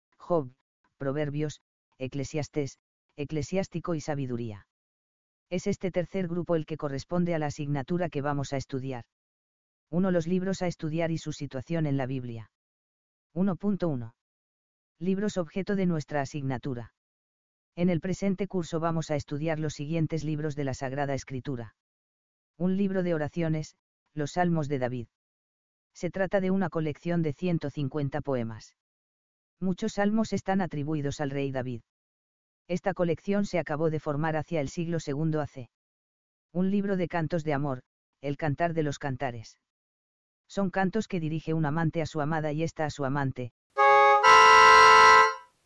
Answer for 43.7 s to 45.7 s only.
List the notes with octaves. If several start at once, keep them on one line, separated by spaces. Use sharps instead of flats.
G#4 C#5
A4 C5 B5 F6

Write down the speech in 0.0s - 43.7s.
Job, Proverbios, Eclesiastés, Eclesiástico y Sabiduría. Es este tercer grupo el que corresponde a la asignatura que vamos a estudiar. 1. Los libros a estudiar y su situación en la Biblia. 1.1. Libros objeto de nuestra asignatura. En el presente curso vamos a estudiar los siguientes libros de la Sagrada Escritura. Un libro de oraciones, los Salmos de David. Se trata de una colección de 150 poemas. Muchos salmos están atribuidos al rey David. Esta colección se acabó de formar hacia el siglo II AC. Un libro de cantos de amor, el Cantar de los Cantares. Son cantos que dirige un amante a su amada y ésta a su amante,